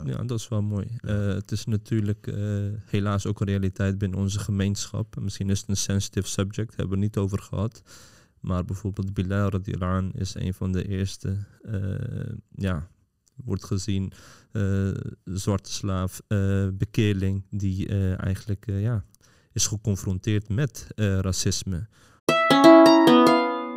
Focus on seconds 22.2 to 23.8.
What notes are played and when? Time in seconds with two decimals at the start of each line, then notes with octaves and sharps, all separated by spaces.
22.29 E5
22.50 C#4
22.64 E4
22.86 A#5
23.07 B3
23.27 F5